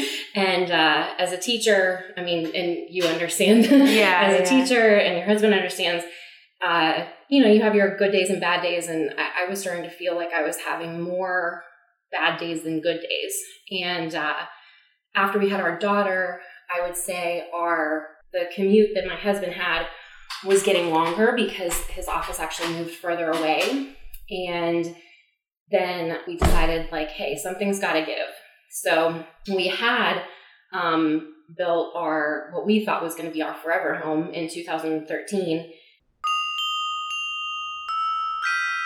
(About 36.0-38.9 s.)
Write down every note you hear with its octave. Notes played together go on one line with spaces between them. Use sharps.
D#6 F7
G7
F7
E6
F6 G6 B6 D#7